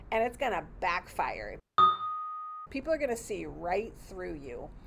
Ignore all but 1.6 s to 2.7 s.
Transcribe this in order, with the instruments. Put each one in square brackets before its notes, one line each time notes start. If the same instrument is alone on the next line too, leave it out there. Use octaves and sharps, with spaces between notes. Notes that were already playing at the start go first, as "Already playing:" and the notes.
[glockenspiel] D#6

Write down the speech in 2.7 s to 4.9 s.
People are going to see right through you.